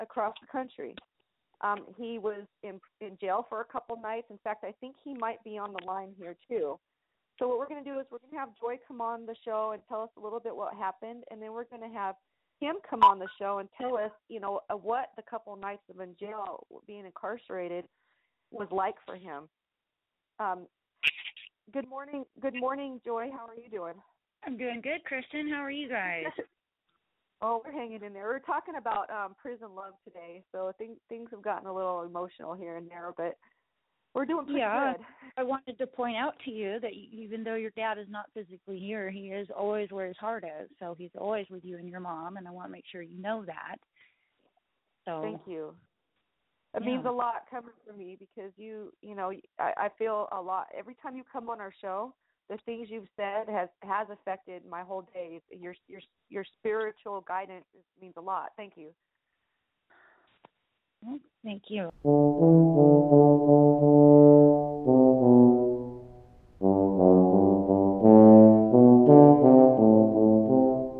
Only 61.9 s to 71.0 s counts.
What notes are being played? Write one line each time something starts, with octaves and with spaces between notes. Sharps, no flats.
D3
E3
D3
D3
D3
D3
C3
B2
G2
F#2
G2
G2
A2
B2
D3
C3
A2
A2
C3